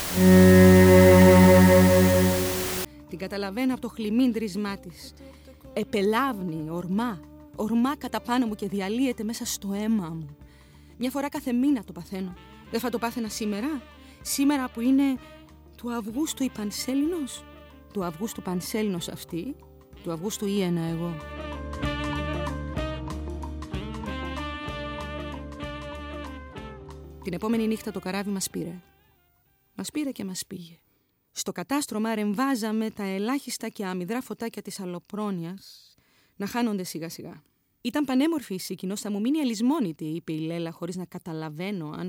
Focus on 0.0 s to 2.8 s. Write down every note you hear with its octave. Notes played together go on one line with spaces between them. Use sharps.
F#2 F#3